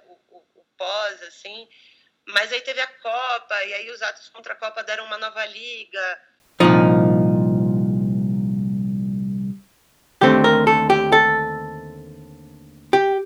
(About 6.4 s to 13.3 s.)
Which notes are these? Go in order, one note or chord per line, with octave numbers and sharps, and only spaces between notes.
C2 A#2 F3 D#4
D#2 D3 A3 C4 G4
A#4
A4
G4
A4
G4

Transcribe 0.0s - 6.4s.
O, o, o pós, assim. Mas aí teve a Copa, e aí os atos contra a Copa deram uma nova liga.